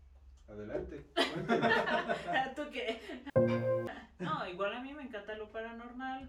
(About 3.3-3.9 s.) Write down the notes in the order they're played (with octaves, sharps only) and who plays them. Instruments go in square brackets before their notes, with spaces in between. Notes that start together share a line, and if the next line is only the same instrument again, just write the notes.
[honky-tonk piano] A#2 C5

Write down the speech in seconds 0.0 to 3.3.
Adelante. ¿Tú qué?